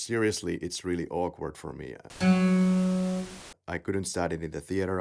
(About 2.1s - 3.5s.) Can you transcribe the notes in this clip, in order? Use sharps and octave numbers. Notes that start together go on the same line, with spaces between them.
F#3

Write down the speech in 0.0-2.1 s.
Seriously, it's really awkward for me.